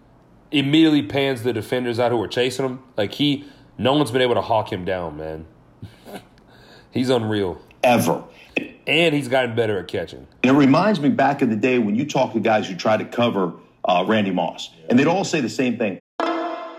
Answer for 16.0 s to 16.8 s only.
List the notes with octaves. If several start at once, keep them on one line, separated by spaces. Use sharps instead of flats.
E4 F4 E5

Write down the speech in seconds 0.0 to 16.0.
immediately pans the defenders out who are chasing him. Like he no one's been able to hawk him down man. He's unreal. Ever and he's gotten better at catching. And it reminds me back in the day when you talk to guys who try to cover uh, Randy Moss, and they'd all say the same thing.